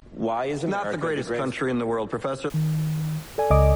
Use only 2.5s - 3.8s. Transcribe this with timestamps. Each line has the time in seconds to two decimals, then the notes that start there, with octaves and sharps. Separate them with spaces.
2.54 D#3
3.38 A4 D5 G#5
3.50 C#2 D#5 D6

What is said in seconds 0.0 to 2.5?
Why is America Not the greatest country in the world, Professor.